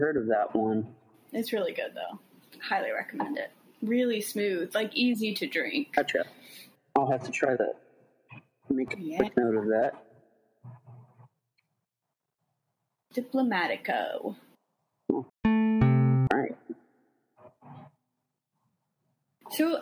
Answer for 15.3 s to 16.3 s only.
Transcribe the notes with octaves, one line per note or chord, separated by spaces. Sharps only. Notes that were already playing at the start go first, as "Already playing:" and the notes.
A3
C3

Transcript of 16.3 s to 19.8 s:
right. So,